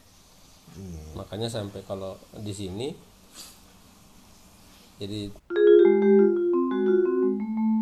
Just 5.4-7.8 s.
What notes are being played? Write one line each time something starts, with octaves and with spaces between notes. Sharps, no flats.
F4
G#4
F4
G4
G#3
G#3 G4
F4
F4
C4
G#3 F#4
F4 F#4
C4
G#3
A3
A3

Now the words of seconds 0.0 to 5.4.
iya. Makanya sampai kalau di sini jadi